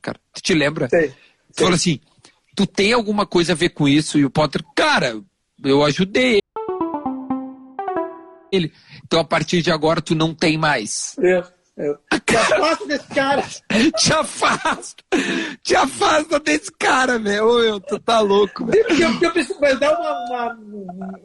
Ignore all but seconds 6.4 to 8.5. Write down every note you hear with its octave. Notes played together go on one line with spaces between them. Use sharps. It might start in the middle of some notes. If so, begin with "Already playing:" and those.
A4
F#4
E4
D4
C4
C4
G4
F#4
E4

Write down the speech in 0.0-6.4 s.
cara? Tu te lembra? Sei. Tu falou assim, tu tem alguma coisa a ver com isso? E o Potter, cara, eu ajudei